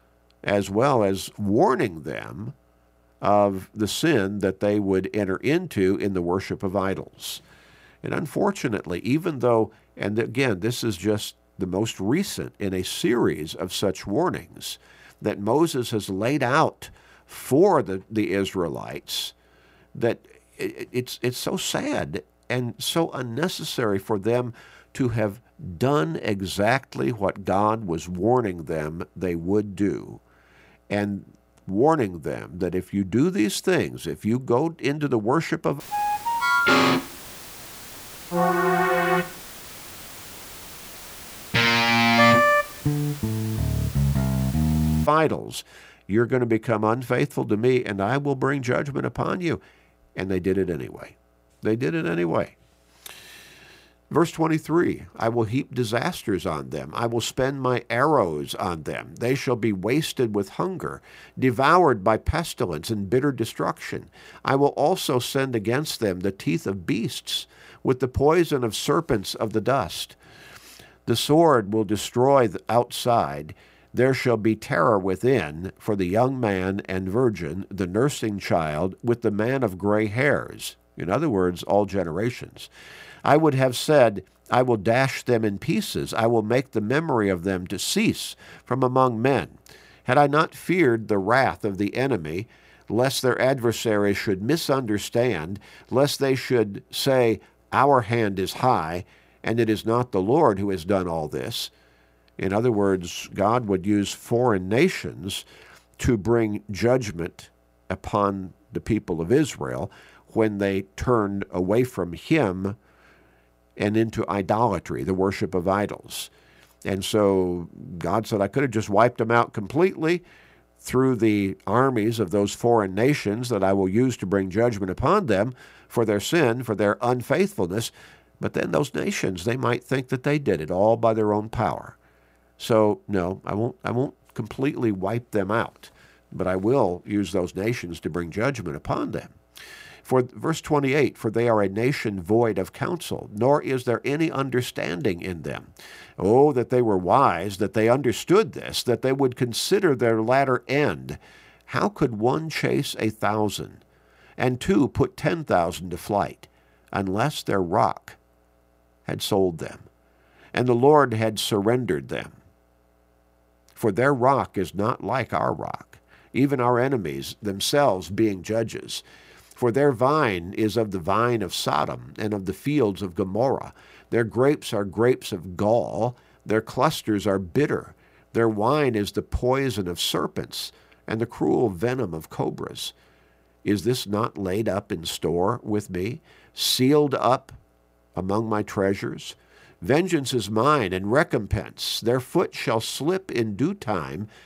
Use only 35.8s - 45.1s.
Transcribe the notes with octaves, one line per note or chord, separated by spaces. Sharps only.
G#5
A#5
B5 C#6 F6
C4 D4 F4 F#4 G#4 C#5
F3 F#4
A#2
D5
D3
A2
D1
C#2
C2
D#2